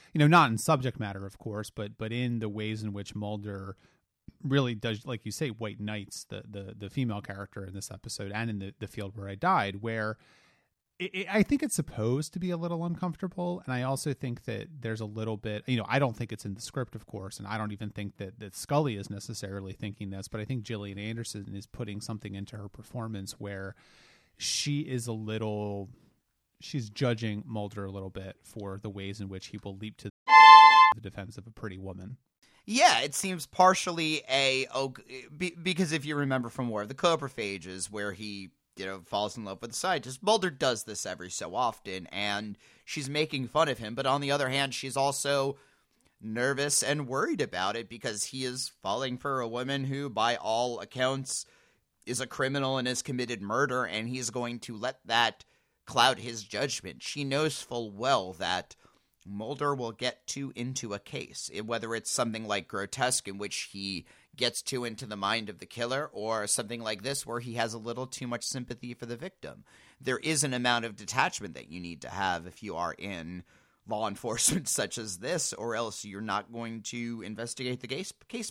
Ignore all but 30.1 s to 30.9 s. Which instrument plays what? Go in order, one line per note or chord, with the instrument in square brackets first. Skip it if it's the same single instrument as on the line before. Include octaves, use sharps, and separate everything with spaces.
[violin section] A5 C6